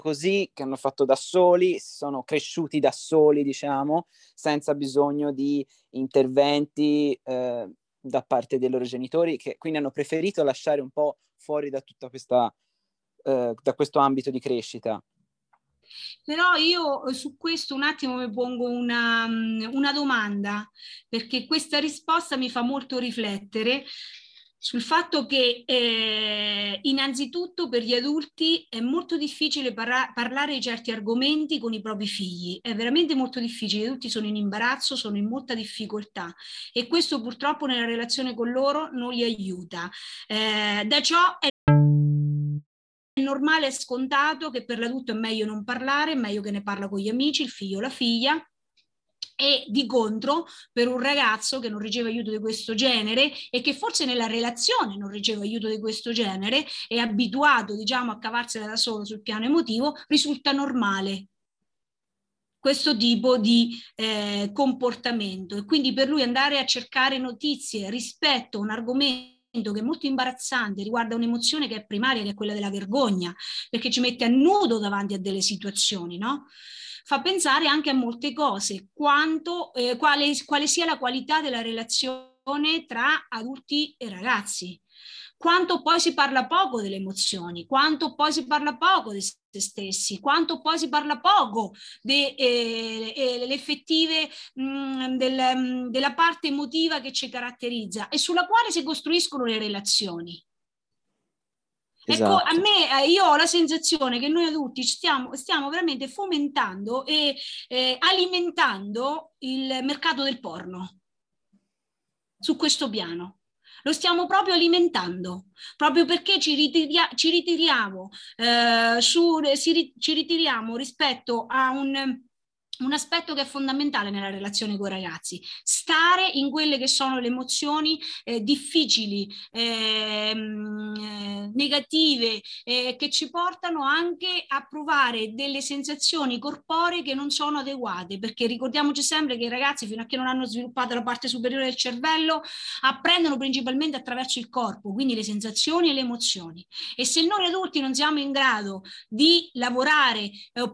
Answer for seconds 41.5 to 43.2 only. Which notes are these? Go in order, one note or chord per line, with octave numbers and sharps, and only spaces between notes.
D3